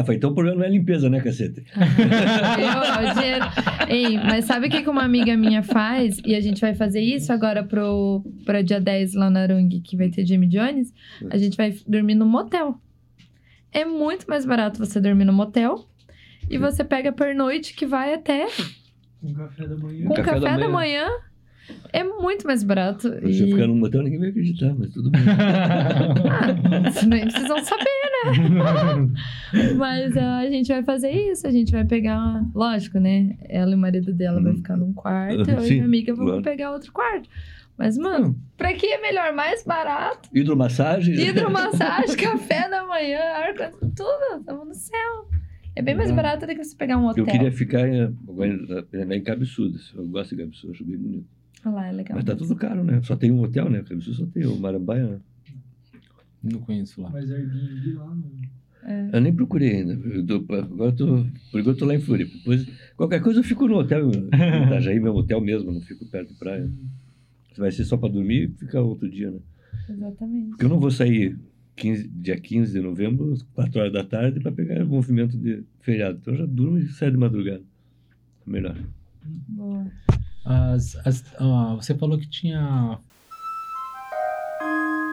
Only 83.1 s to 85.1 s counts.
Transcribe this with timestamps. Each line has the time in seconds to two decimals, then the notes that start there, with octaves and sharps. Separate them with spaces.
83.31 E6
83.74 C6
83.93 G5
84.12 D#5 F5 F#5
84.60 D#4 C6 D#6 G#6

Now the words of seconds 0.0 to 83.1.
Falei, então o problema não é limpeza, né, cacete? Eu, o dinheiro. Ei, mas sabe o que, que uma amiga minha faz? E a gente vai fazer isso agora pro, pro dia 10 lá na Arung, que vai ter Jimmy Jones. A gente vai dormir no motel. É muito mais barato você dormir no motel. E você pega pernoite que vai até Com café da manhã. com café café, da da, manhã. manhã. É muito mais barato. Se eu E... ficar num motel, ninguém vai acreditar, mas tudo bem. Ah, vocês nem precisam saber, né? Mas ah, a gente vai fazer isso. A gente vai pegar. Lógico, né? Ela e o marido dela vai Uhum. ficar num quarto. Eu e Sim, minha amiga claro. pegar outro quarto. Mas, mano, pra que é melhor? Mais barato. Hidromassagem. Hidromassagem, café da manhã, ar tudo. Estamos no céu. É bem mais barato do que você pegar um hotel. Eu queria ficar em, agora, em, em Cabeçudas. Eu gosto de Cabeçudas, acho bem bonito. Olha lá, é legal. Mas tá tudo caro, né? Só tem um hotel, né? Cabeçudas só tem o Marambaia. né? Não conheço lá. Mas Airbnb lá no. Eu nem procurei ainda. Eu tô- agora eu tô, por enquanto eu tô lá em Floripa. Depois, qualquer coisa eu fico no hotel, em Itajaí, meu hotel mesmo, não fico perto de praia. Se vai ser só pra dormir, fica outro dia, né? Exatamente. Porque eu não vou sair 15, dia 15 de novembro, 4 horas da tarde, pra pegar o movimento de feriado. Então eu já durmo e saio de madrugada. Melhor. Boa. As, as- ah, você falou que tinha.